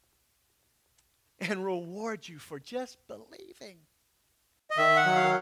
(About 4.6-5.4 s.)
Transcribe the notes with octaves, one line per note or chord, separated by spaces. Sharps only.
D#5
D#3 E5
F#5
F#3
F5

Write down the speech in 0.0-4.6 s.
and reward you for just believing.